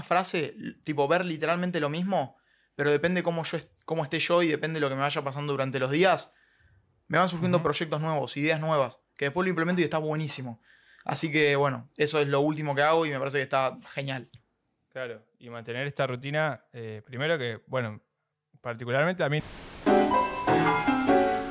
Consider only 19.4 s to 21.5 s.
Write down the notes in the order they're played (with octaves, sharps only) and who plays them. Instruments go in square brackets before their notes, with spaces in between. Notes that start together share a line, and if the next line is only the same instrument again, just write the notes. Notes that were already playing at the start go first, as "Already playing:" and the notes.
[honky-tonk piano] G#3 C4 D4 F#4 G4
C5 B5
D#2 D3 E3 A3 F#4 C5
G#5 B5 D6 F6 C7
C4
A3 C#4 F#4 G4